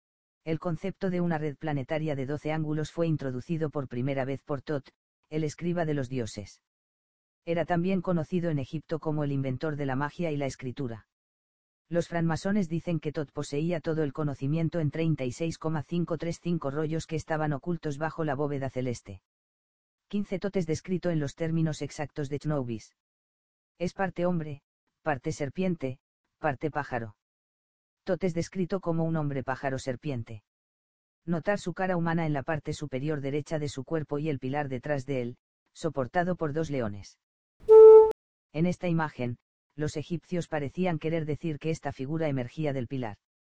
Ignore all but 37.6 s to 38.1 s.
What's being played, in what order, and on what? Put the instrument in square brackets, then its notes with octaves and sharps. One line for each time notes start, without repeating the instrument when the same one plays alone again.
[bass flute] A4